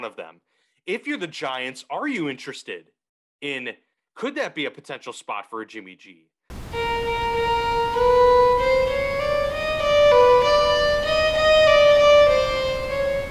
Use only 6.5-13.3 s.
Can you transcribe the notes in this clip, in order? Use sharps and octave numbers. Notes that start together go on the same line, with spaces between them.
A#4
A#4
A#4
B4
C5
C#5
D5
D#5
D5
B4
D5
D#5
D#5
D5
D5
C5
C#5